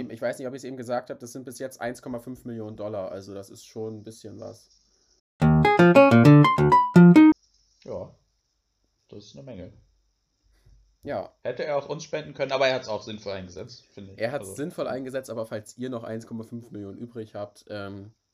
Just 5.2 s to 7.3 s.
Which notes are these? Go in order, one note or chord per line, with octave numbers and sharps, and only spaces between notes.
D#2
G#4
F3
C#4
A#2
D3
C6
D2
B5
F3
D#4